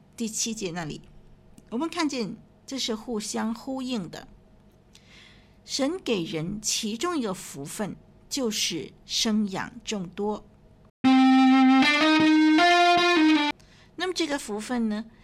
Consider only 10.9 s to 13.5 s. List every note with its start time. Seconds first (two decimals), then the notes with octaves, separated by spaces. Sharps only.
11.05 C4
11.82 D4
12.01 D#4
12.20 D#4
12.58 F4
12.97 F4
13.16 D#4
13.36 D4